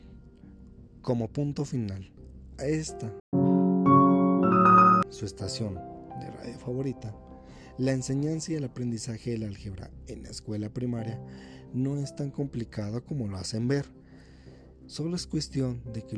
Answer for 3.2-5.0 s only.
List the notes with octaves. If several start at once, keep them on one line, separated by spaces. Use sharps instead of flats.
C#3 F#3
C#3 F#3 C#6
A2 F#3 E6
D#6
D#6
D#6